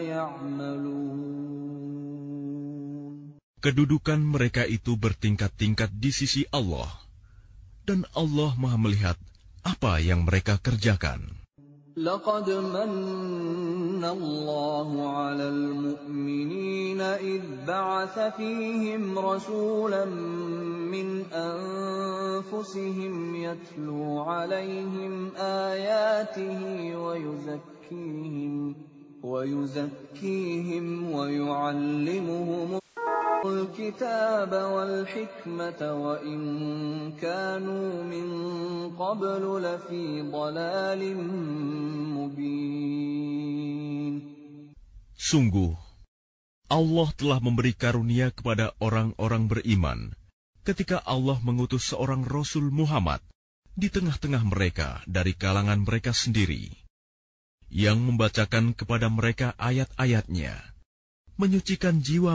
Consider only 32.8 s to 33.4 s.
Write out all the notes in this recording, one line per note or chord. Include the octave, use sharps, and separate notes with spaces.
A#4
E4 G#4
E4 G#4